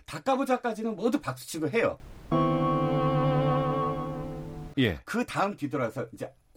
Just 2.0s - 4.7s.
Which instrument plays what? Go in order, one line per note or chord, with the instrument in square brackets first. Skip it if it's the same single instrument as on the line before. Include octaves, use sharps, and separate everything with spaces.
[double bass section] D3 [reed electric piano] D#3 B3 E4 [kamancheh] C4 [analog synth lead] C#6